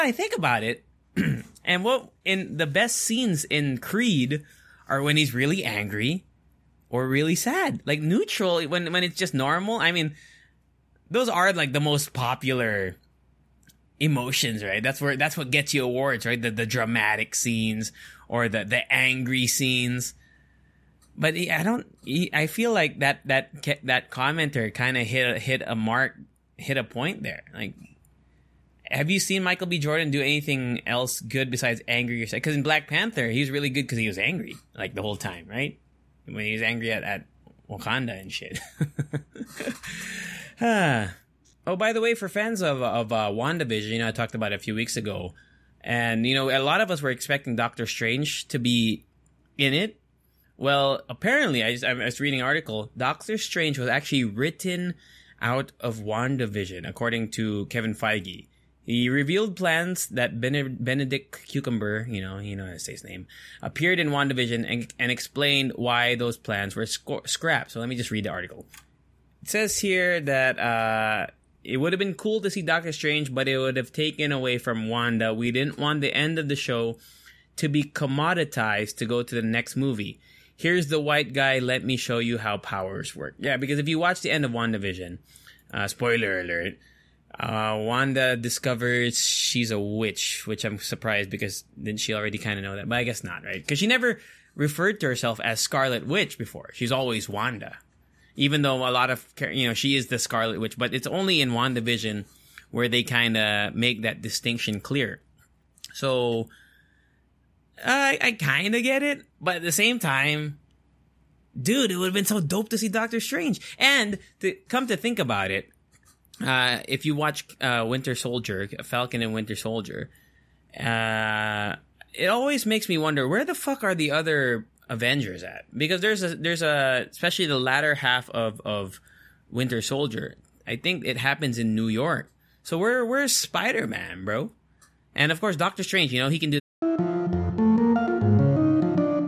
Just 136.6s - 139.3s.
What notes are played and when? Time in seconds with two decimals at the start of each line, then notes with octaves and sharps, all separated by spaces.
136.82 E4
136.99 F3
137.33 F2
137.58 A3
137.78 A#3
137.96 F5
138.08 F4
138.21 G#2
138.39 C#3
138.56 D#4
138.82 F3
138.98 D4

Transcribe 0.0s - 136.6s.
I think about it. and what in the best scenes in Creed are when he's really angry or really sad. Like neutral when when it's just normal. I mean, those are like the most popular emotions, right? That's where that's what gets you awards, right? The the dramatic scenes or the the angry scenes. But I don't. I feel like that that that commenter kind of hit hit a mark, hit a point there. Like have you seen Michael B. Jordan do anything else good besides angry yourself? Because in Black Panther, he was really good because he was angry like the whole time, right? When he was angry at, at Wakanda and shit. ah. Oh, by the way, for fans of of uh, WandaVision, you know, I talked about a few weeks ago, and you know, a lot of us were expecting Doctor Strange to be in it. Well, apparently, I, just, I was reading an article. Doctor Strange was actually written out of WandaVision, according to Kevin Feige. He revealed plans that Benedict Cucumber, you know, you know how to say his name, appeared in WandaVision and, and explained why those plans were sc- scrapped. So let me just read the article. It says here that uh, it would have been cool to see Doctor Strange, but it would have taken away from Wanda. We didn't want the end of the show to be commoditized to go to the next movie. Here's the white guy. Let me show you how powers work. Yeah, because if you watch the end of WandaVision, uh, spoiler alert, Uh, Wanda discovers she's a witch, which I'm surprised because didn't she already kind of know that? But I guess not, right? Because she never referred to herself as Scarlet Witch before. She's always Wanda. Even though a lot of, you know, she is the Scarlet Witch, but it's only in WandaVision where they kind of make that distinction clear. So, I, I kind of get it, but at the same time, dude, it would have been so dope to see Doctor Strange. And to come to think about it, uh, if you watch uh, Winter Soldier, Falcon and Winter Soldier, uh, it always makes me wonder where the fuck are the other Avengers at? Because there's a there's a especially the latter half of of Winter Soldier. I think it happens in New York. So where where's Spider Man, bro? And of course, Doctor Strange. You know he can do